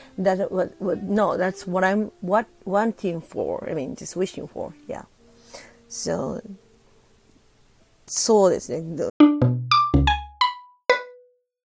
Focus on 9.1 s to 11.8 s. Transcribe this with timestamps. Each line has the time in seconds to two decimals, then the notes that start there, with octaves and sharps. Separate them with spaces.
9.20 D4
9.42 B2
9.71 D6
9.94 C#2
10.07 G#5
10.41 B5
10.90 B4